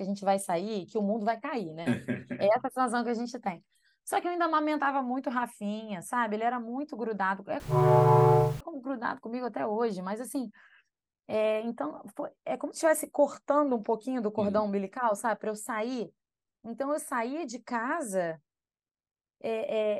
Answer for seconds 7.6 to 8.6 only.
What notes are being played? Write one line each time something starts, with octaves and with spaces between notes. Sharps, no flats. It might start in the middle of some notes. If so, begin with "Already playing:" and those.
B2 D3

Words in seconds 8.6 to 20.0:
como grudado comigo até hoje, mas assim, é, então foi- é como se estivesse cortando um pouquinho do cordão Uhum. umbilical, sabe? Para eu sair. Então eu saía de casa é,